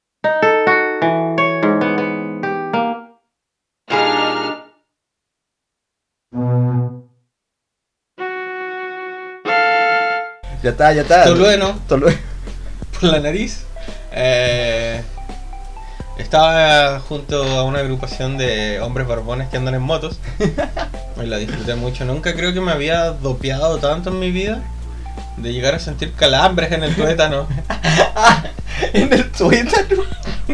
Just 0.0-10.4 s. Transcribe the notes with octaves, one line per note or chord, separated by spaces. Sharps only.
D#4
A4
F#4
E3
C#5
G#2
B3
B3
G4
A#3
A#2 G3 D4 D#4 G#4 F6
B2
F#4
A4 F5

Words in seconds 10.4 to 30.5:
Ya está, ya está. tolueno Tolueno. por la nariz, eh, estaba junto a una agrupación de hombres barbones que andan en motos. Y la disfruté mucho. Nunca creo que me había dopeado tanto en mi vida de llegar a sentir calambres en el tuétano. en el tuétano.